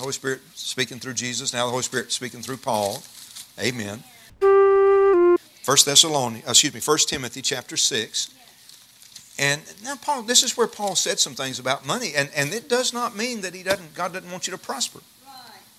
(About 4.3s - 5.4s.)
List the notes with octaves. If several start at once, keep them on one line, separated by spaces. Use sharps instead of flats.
G4
F4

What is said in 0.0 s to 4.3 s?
Holy Spirit speaking through Jesus. Now the Holy Spirit speaking through Paul. Amen.